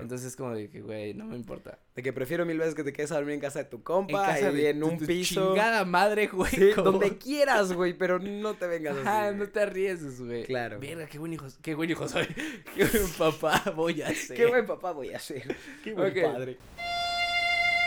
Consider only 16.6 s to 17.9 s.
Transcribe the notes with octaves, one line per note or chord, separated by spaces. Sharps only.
F5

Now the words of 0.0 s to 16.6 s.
Entonces es como de que, güey, no me importa. De que prefiero mil veces que te quedes a dormir en casa de tu En compa, casa ahí de en un tu piso. Chingada madre, güey. Sí, donde quieras, güey, pero no te vengas así. Ajá, güey. no te arriesgues, güey. Claro. Verga, qué buen hijo, qué buen hijo soy. Qué buen papá voy a ser. Qué buen papá voy a ser. Qué buen Ok, padre.